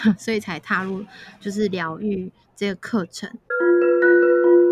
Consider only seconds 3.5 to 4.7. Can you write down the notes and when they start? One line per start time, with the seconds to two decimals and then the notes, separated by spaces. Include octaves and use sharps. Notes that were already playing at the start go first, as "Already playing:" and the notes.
Already playing: B4 F6 G#6
3.60 F4
3.82 B4
4.02 F4 F#6 A#6
4.23 B4
4.44 F4